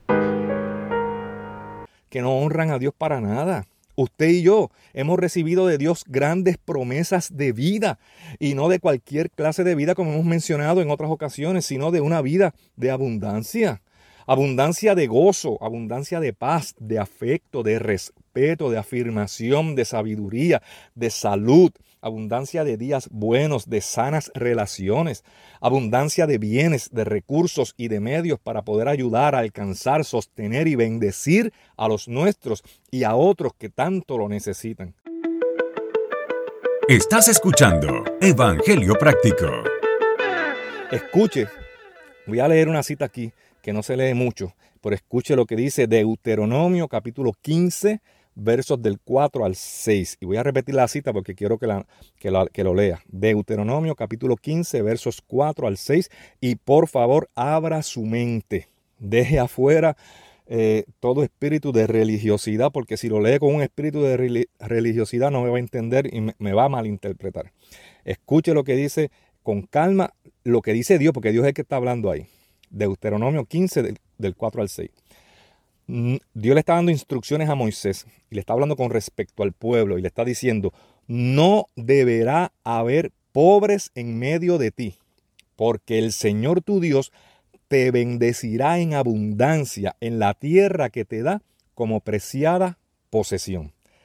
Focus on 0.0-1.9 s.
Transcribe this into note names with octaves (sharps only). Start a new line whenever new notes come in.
G#2 D#3 G#3 D#4 G4 B4
C#5
A#4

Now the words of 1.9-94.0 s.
que no honran a Dios para nada? Usted y yo hemos recibido de Dios grandes promesas de vida y no de cualquier clase de vida como hemos mencionado en otras ocasiones, sino de una vida de abundancia. Abundancia de gozo, abundancia de paz, de afecto, de respeto, de afirmación, de sabiduría, de salud, abundancia de días buenos, de sanas relaciones, abundancia de bienes, de recursos y de medios para poder ayudar a alcanzar, sostener y bendecir a los nuestros y a otros que tanto lo necesitan. Estás escuchando Evangelio Práctico. Escuche, voy a leer una cita aquí que no se lee mucho, pero escuche lo que dice Deuteronomio capítulo 15, versos del 4 al 6. Y voy a repetir la cita porque quiero que, la, que, lo lea. Deuteronomio capítulo 15, versos 4 al 6. Y por favor, abra su mente. Deje afuera eh, todo espíritu de religiosidad, porque si lo lee con un espíritu de religiosidad no me va a entender y me, me va a malinterpretar. Escuche lo que dice con calma, lo que dice Dios, porque Dios es el que está hablando ahí. Deuteronomio 15 del, 4 al 6. Mm, Dios le está dando instrucciones a Moisés y le está hablando con respecto al pueblo y le está diciendo, no deberá haber pobres en medio de ti, porque el Señor tu Dios te bendecirá en abundancia en la tierra que te da como preciada posesión.